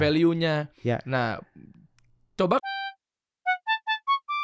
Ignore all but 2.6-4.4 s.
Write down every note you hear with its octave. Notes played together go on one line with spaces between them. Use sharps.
G5
F#5
A5
A5
C#6
D6